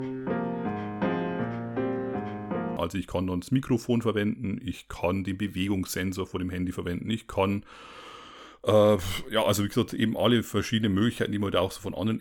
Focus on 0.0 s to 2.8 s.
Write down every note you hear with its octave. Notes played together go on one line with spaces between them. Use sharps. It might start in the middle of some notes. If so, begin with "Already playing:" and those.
Already playing: C3
F3 A#3
G#2
F3 G#3 C4
A#2
G3 C4 G4
G#2
F3 A#3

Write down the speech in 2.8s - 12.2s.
Also ich kann dann das Mikrofon verwenden, ich kann den Bewegungssensor vor dem Handy verwenden, ich kann äh, ja, also wie gesagt, eben alle verschiedenen Möglichkeiten, die man da auch so von anderen